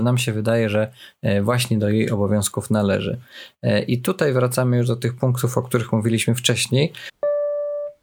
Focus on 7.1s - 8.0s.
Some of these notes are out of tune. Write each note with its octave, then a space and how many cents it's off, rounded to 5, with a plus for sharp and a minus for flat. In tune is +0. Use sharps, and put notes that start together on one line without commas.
D5 -10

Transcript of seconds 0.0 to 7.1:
nam się wydaje, że e, właśnie do jej obowiązków należy. E, I tutaj wracamy już do tych punktów, o których mówiliśmy wcześniej,